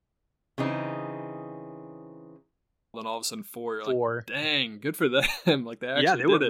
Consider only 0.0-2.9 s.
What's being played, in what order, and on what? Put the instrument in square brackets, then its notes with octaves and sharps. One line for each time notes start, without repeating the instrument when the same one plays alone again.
[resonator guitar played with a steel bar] C#3 E3 C4 D#4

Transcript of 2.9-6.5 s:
Then all of a sudden four, you're four. like, dang, good for them. like they actually yeah, they went it.